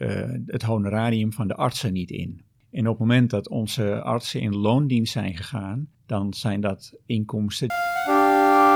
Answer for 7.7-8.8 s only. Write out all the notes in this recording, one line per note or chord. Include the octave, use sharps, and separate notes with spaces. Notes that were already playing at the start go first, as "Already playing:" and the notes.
Already playing: F5
F#5
D4 G4 F5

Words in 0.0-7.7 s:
uh, het honorarium van de artsen niet in. En op het moment dat onze artsen in loondienst zijn gegaan, dan zijn dat inkomsten